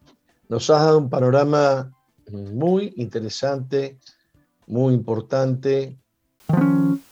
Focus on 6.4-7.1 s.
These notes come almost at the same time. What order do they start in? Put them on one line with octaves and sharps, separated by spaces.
D#3 F3 B3 C#4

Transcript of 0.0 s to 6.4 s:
nos has dado un panorama muy interesante, muy importante.